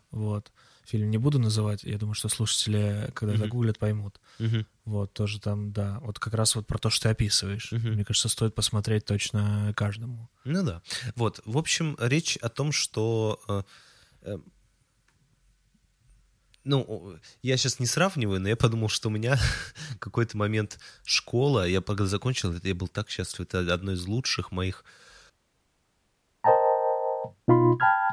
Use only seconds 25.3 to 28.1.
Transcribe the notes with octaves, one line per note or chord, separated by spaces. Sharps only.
A#4 C5 D#5 G5 A5 A#5
B2 D#4 F4 B5 C6
G5 A5 B5 F6 G#6